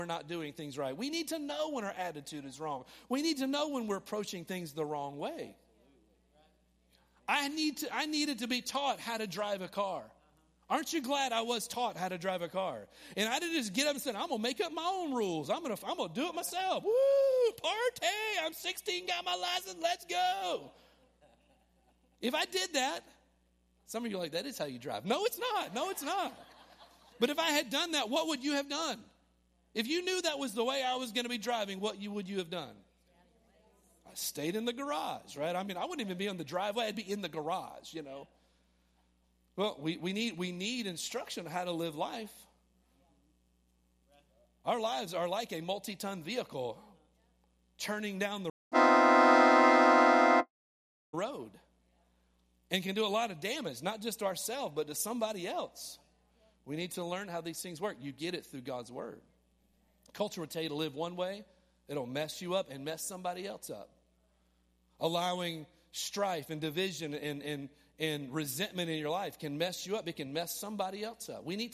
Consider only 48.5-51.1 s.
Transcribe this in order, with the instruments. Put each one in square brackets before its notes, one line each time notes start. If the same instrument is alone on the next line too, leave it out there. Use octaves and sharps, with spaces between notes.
[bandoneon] B3 C4 D#4 F4 E5 F5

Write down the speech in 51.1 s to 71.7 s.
road and can do a lot of damage, not just to ourselves, but to somebody else. We need to learn how these things work. You get it through God's Word. Culture will tell you to live one way, it'll mess you up and mess somebody else up. Allowing strife and division and, and, and resentment in your life can mess you up. It can mess somebody else up. We need